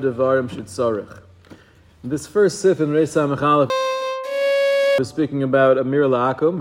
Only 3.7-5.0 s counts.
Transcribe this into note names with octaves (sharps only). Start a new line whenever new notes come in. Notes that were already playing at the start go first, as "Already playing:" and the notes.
Already playing: C5
C#5